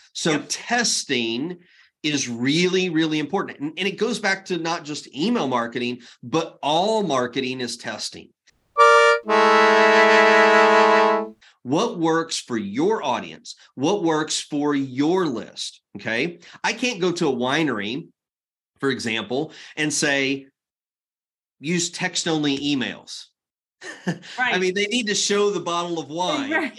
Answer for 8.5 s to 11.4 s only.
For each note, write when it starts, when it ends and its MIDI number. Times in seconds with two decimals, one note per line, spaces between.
8.78 9.12 70
8.78 9.12 74
8.78 9.12 86
9.26 11.26 56
9.26 11.26 57
9.26 11.26 64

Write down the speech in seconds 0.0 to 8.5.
So yep. testing is really, really important. And, and it goes back to not just email marketing, but all marketing is testing.